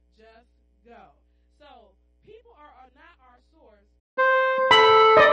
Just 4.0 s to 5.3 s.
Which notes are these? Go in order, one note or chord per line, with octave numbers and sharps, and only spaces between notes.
C5
A4 B5
D5 D#5